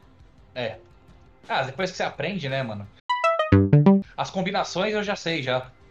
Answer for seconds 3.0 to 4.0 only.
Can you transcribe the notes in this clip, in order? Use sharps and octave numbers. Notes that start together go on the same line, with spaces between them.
B5
E5
D#5
G2
D3
G3